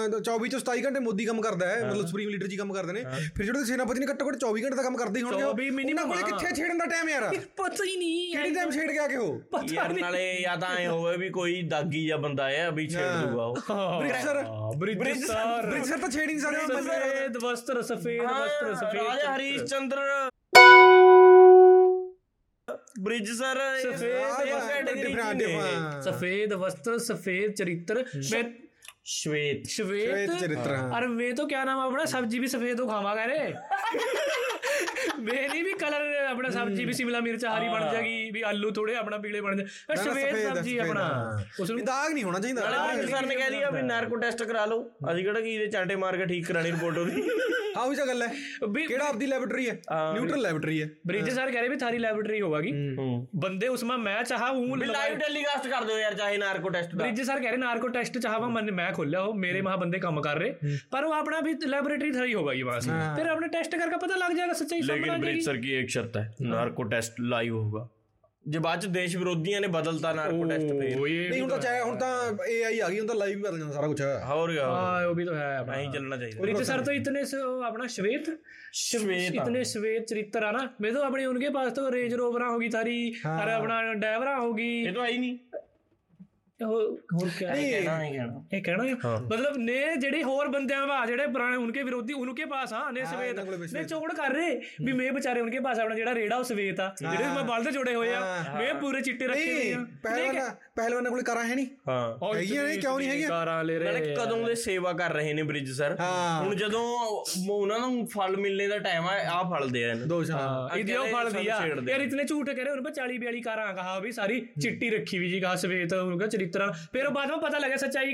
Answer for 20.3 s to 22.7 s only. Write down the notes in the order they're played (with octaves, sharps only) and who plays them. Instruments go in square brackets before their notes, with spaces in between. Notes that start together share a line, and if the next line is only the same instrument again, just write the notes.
[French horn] F#4 [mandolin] B4 F#5